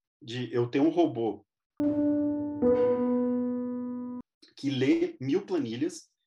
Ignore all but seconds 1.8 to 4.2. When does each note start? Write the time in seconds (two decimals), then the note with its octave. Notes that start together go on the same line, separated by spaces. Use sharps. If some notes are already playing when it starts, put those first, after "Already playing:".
Already playing: D4
2.62 B3